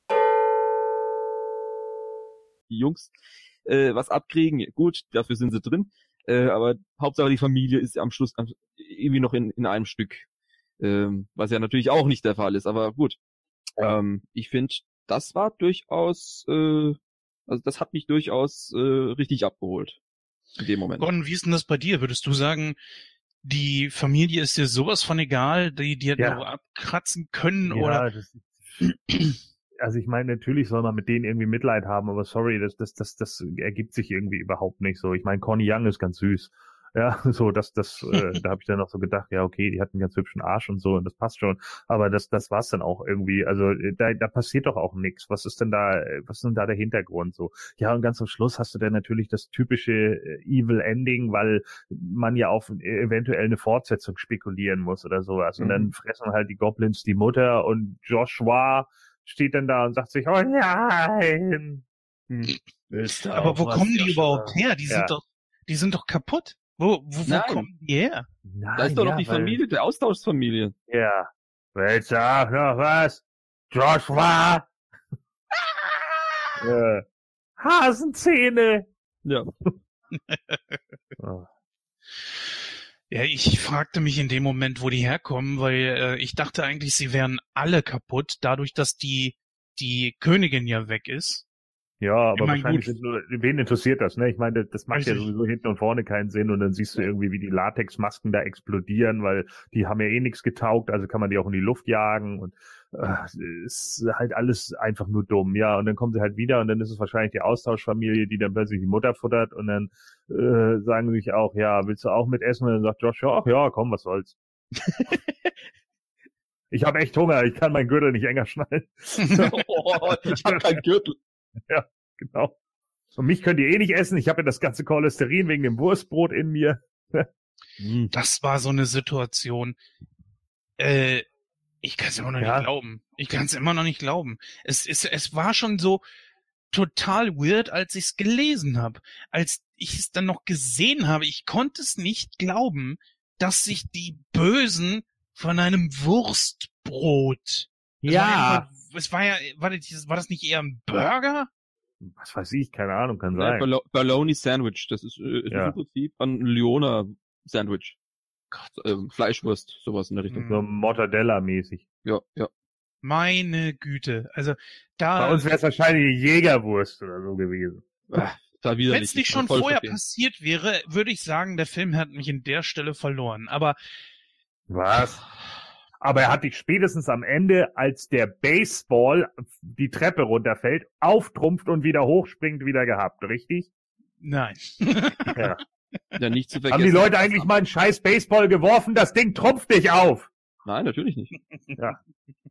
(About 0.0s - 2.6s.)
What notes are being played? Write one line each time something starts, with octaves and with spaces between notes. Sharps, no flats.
A4 B4 C#5 A5